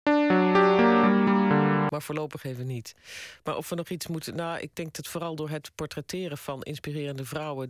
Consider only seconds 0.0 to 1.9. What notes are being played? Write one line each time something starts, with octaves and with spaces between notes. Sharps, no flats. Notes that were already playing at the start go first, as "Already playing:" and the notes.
D4
F#3
G4
A#3
G3
G3
D3